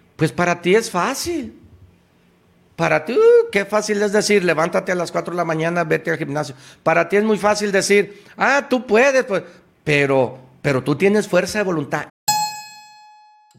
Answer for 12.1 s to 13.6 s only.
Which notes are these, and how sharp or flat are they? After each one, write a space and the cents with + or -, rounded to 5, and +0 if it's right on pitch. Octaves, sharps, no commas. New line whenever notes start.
G#5 +35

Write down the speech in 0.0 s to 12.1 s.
pues para ti es fácil. Para ti, uh, qué fácil es decir, levántate a las 4 de la mañana, vete al gimnasio. Para ti es muy fácil decir, ah, tú puedes, pues, pero, pero tú tienes fuerza de voluntad.